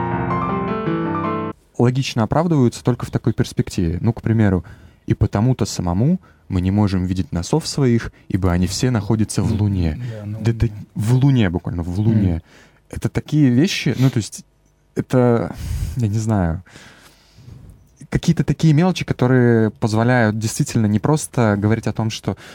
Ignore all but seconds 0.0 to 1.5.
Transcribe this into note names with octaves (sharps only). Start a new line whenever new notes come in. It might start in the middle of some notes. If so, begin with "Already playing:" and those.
Already playing: F2 A#2 A#5
C2
F2 C6
D6
G3 C6
A3
E3
G2
D6
A3 C6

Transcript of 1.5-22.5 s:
логично оправдываются только в такой перспективе. Ну, к примеру, и потому-то самому мы не можем видеть носов своих, ибо они все находятся в Луне. Да, ну, Да, да, в Луне буквально, в Луне. Это такие вещи, ну, то есть, это, я не знаю, какие-то такие мелочи, которые позволяют действительно не просто говорить о том, что